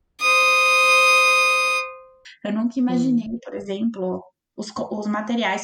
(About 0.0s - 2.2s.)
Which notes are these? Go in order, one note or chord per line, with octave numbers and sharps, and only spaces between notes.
C5 D#6